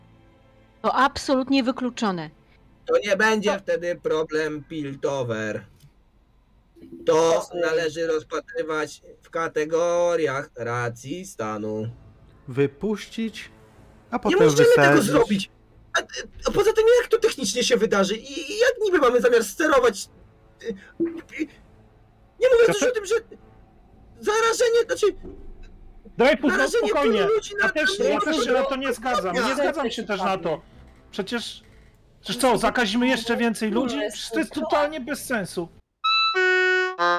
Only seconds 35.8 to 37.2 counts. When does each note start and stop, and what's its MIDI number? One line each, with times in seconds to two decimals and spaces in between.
36.05 36.30 88
36.36 36.89 66
37.00 37.13 53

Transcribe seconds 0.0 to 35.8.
To absolutnie wykluczone. To nie będzie wtedy problem Piltover. To należy rozpatrywać w kategoriach racji stanu. Wypuścić, a Nie potem możemy tego wysadzić. zrobić. A, a poza tym jak to technicznie się wydarzy i jak niby mamy zamiar sterować? y, y, Nie mówiąc już o tym, że zarażenie, znaczy Daj pół, no narażenie spokojnie. Ja też, na ja też się na to nie zgadzam. Nie zgadzam się też na to. Przecież... Przecież co, zakazimy jeszcze więcej ludzi? Przecież to jest totalnie bez sensu.